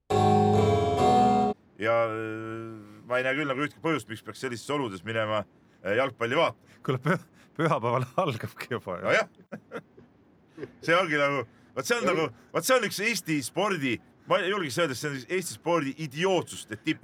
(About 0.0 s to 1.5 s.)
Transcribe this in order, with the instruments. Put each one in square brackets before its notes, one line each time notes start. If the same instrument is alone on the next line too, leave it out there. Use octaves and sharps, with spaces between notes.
[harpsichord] G#2 D#3 F#3
F2 C#3 E3
C#2 B2 F#3 B3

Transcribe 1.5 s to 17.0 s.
ja ma ei näe küll nagu ühtki põhjust, miks peaks sellistes oludes minema jalgpalli vaatama. kuule, pühapäeval algabki juba. nojah see ongi nagu, vot see on nagu, vot see on üks Eesti spordi ma julgeks öelda, see on Eesti spordi idiootsuste tipp.